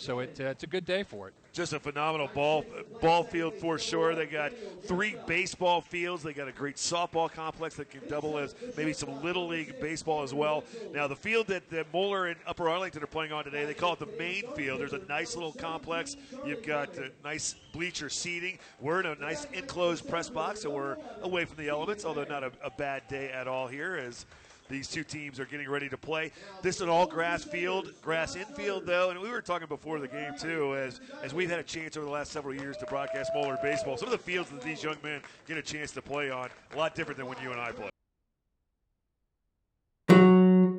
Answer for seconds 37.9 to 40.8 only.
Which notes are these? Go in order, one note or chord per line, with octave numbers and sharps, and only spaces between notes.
F#3